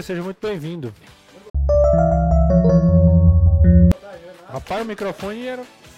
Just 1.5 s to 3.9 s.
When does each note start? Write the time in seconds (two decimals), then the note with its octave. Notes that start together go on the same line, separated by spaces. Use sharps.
1.55 C#2
1.69 D5
1.74 C#2
1.84 E5
1.93 E3
1.98 F5
2.11 C#2 F5
2.31 C#2 E5
2.50 F3 C#5
2.64 A#4
2.69 E3 C#5
2.88 F2
3.07 F2
3.26 D2
3.46 D2
3.64 F3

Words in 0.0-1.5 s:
Seja muito bem-vindo.